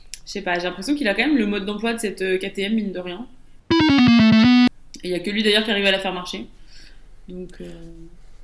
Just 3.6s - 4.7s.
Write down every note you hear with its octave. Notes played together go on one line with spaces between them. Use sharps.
E4
D#4
C#4
B3
A#3
A3
A3
B3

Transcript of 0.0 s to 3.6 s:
je sais pas, j'ai l'impression qu'il a quand même le mode d'emploi de cette euh, KTM, mine de rien.